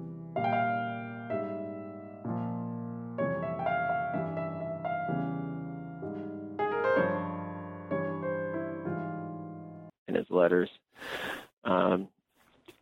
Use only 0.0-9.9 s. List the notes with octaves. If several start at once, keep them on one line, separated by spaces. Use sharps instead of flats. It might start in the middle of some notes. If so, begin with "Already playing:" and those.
Already playing: E2 C3 E3 G3
A#2 G3 F5
G5
F5
G#2 G3 E5
A#2 F3
F2 C3 E3 G3 C#5
E5
G5
F5
F5
G2 E3 G3 E5
E5
E5
F5
E2 C#3 E3 G3
G#2 G3
G#4
A#4
C5
G2 F3 C#5
G2 E3 G3 C#5
C5
E4
G#2 E3 G3 F4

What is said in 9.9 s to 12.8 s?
and his letters, um,